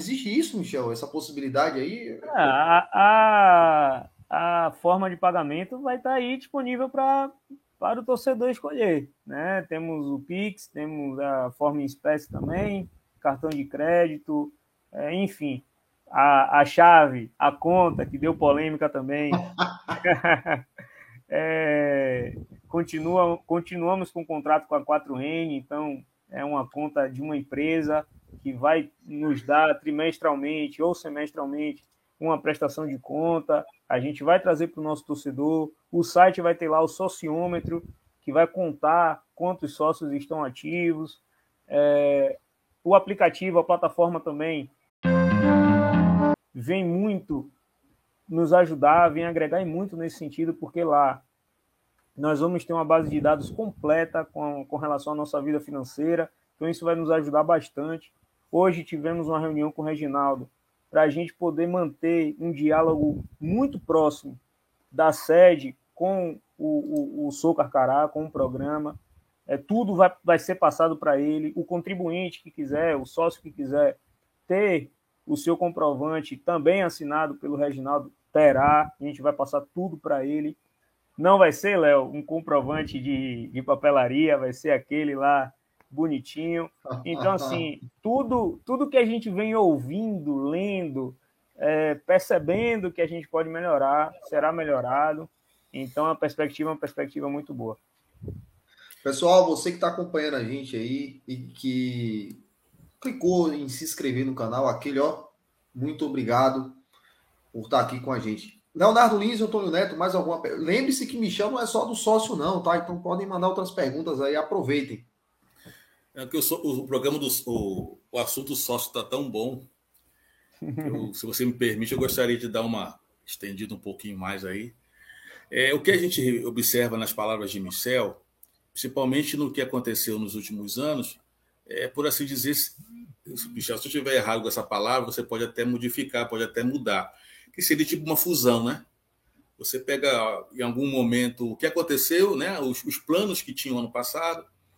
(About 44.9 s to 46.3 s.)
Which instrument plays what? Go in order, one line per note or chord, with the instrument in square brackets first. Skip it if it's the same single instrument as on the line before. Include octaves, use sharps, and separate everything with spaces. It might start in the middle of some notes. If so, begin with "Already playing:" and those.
[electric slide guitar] F2 [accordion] C5
[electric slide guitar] G#2
[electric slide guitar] G2 [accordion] D4
[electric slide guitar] G2
G#2
[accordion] G#3
[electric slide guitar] F2
[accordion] D4